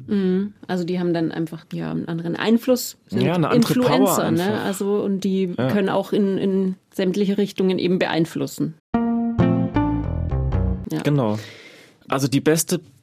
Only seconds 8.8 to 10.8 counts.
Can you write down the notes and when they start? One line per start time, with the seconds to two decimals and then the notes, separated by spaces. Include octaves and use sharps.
8.94 A#3
9.39 A#2 F3 A3 C4
9.74 A1 D4
10.04 E1
10.31 C2
10.52 B1 F#2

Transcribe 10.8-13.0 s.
Ja. Genau. Also die beste